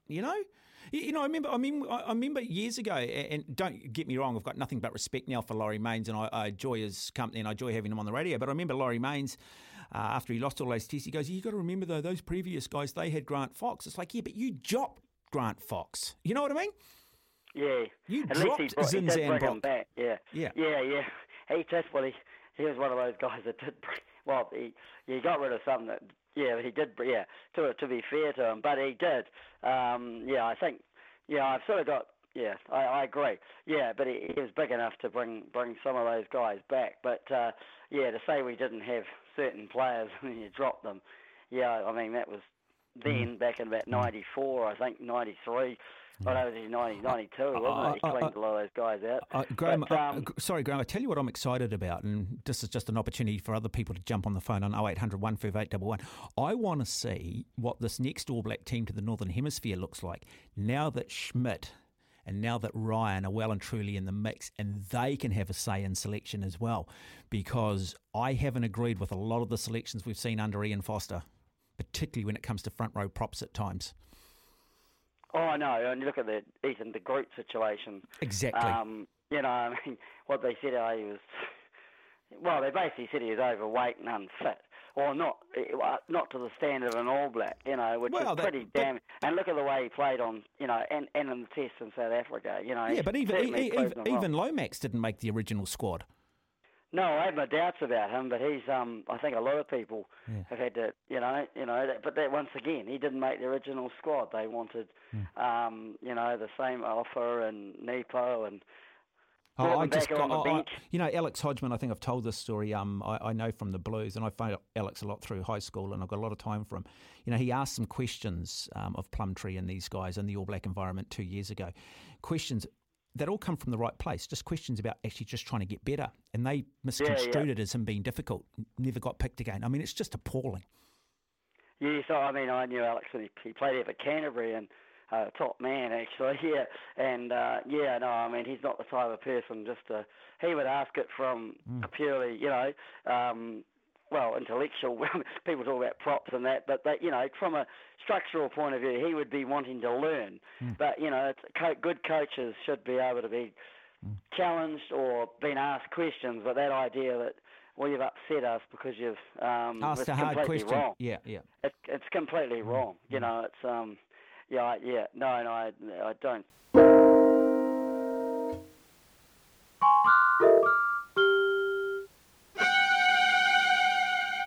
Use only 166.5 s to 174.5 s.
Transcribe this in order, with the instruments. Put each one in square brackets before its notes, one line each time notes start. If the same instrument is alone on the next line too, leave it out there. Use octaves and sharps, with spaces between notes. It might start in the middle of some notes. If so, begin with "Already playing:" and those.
[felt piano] C4 D#4 A#4 E5
[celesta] G#5 C6 C#6
C6 D6 F6 F#6
F4 G4 A4 A#4 D#5 E5
D6 F6
G4 F6 G7
[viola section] F#5 G5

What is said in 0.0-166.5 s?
You know? You you know, I remember, I mean, I remember years ago, and don't get me wrong, I've got nothing but respect now for Laurie Mains, and I, I enjoy his company and I enjoy having him on the radio. But I remember Laurie Mains uh, after he lost all those tests, he goes, "You got to remember though, those previous guys, they had Grant Fox." It's like, yeah, but you dropped Grant Fox. You know what I mean? Yeah. You At least he, dropped brought, he did Zinzan bring Brooke. him back. Yeah. Yeah. Yeah, yeah. He that's what he he was one of those guys that did bring well, he he got rid of some that yeah, he did. Yeah, to to be fair to him, but he did. Um, yeah, I think. Yeah, I've sort of got. Yeah, I, I agree. Yeah, but he, he was big enough to bring bring some of those guys back. But uh, yeah, to say we didn't have certain players and you dropped them, yeah, I mean that was hmm. then back in about '94, I think '93. I know this is uh, 92, uh, wasn't uh, it? He cleaned uh, a lot of those guys out. Uh, Graham, but, uh, um, sorry, Graham, I tell you what I'm excited about, and this is just an opportunity for other people to jump on the phone on 0800 15811. I want to see what this next All Black team to the Northern Hemisphere looks like now that Schmidt and now that Ryan are well and truly in the mix and they can have a say in selection as well, because I haven't agreed with a lot of the selections we've seen under Ian Foster, particularly when it comes to front row props at times. Oh no, and you look at the Ethan de Groot situation. Exactly. Um, you know, I mean, what they said, uh, he was. Well, they basically said he was overweight and unfit, or not, uh, not to the standard of an All Black. You know, which Well, is that- pretty but- damn. And look at the way he played on, you know, and, and in the test in South Africa. You know, yeah, but even even, even Lomax didn't make the original squad. No, I have my doubts about him, but he's. Um, I think a lot of people Yeah. have had to, you know, you know. That, but that once again, he didn't make the original squad. They wanted, Hmm. um, you know, the same offer and Nepo and. Oh, I just got, I- I- you know, Alex Hodgman. I think I've told this story. Um, I, I know from the Blues, and I found Alex a lot through high school, and I've got a lot of time for him. You know, he asked some questions um, of Plumtree and these guys in the All Black environment two years ago. Questions that all come from the right place. Just questions about actually just trying to get better, and they misconstrued it as him being difficult. Never got picked again. I mean, it's just appalling. Yeah, so I mean, I knew Alex when he, he played here for Canterbury and uh, top man actually. Yeah, and uh, yeah, no, I mean, he's not the type of person just to. He would ask it from a purely, you know, um, well, intellectual. People talk about props and that, but that, you know, from a structural point of view, he would be wanting to learn. But you know, it's, co- good coaches should be able to be challenged or been asked questions. But that idea that well, you've upset us because you've um, Asked it's a hard completely question. wrong Yeah, yeah. it, it's completely wrong. You know, it's um, yeah, I- yeah, no, no, I, I don't.